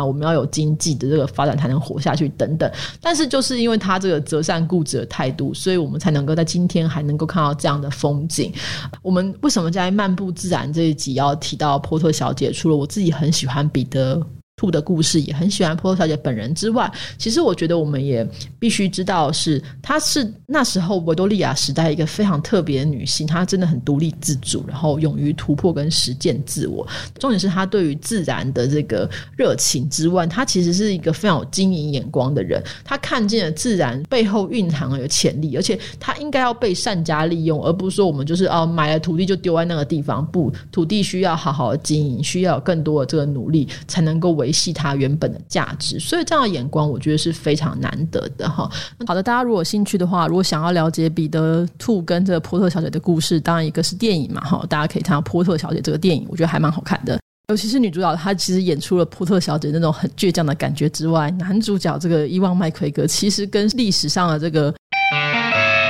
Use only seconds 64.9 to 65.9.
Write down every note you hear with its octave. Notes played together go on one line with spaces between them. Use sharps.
G5
D3
A#3
C#5 E5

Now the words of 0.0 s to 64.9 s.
我们要有经济的这个发展，才能活下去等等。但是，就是因为他这个折善固执的态度，所以我们才能够在今天还能够看到这样的风景。我们为什么在漫步自然这一集要提到波特小姐？除了我自己很喜欢彼得。兔的故事也很喜欢波特小姐本人之外，其实我觉得我们也必须知道，是她是那时候维多利亚时代一个非常特别的女性，她真的很独立自主，然后勇于突破跟实践自我。重点是她对于自然的这个热情之外，她其实是一个非常有经营眼光的人。她看见了自然背后蕴含的潜力，而且她应该要被善加利用，而不是说我们就是哦买了土地就丢在那个地方。不，土地需要好好的经营，需要更多的这个努力才能够维。维系它原本的价值，所以这样的眼光我觉得是非常难得的哈。好的，大家如果有兴趣的话，如果想要了解彼得兔跟这个波特小姐的故事，当然一个是电影嘛哈，大家可以看到波特小姐这个电影，我觉得还蛮好看的。尤其是女主角她其实演出了波特小姐那种很倔强的感觉之外，男主角这个伊万麦奎格其实跟历史上的这个